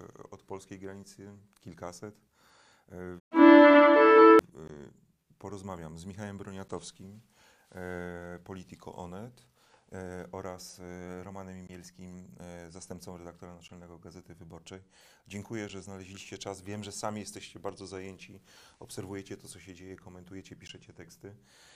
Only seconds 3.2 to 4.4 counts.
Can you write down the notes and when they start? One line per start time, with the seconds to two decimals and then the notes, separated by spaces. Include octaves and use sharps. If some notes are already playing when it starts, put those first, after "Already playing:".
3.34 D4 E4
3.95 E4 A4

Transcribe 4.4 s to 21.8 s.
Porozmawiam z Michałem Broniatowskim, Politico Onet oraz e, Romanem Imielskim, e, zastępcą redaktora naczelnego Gazety Wyborczej. Dziękuję, że znaleźliście czas. Wiem, że sami jesteście bardzo zajęci, obserwujecie to, co się dzieje, komentujecie, piszecie teksty.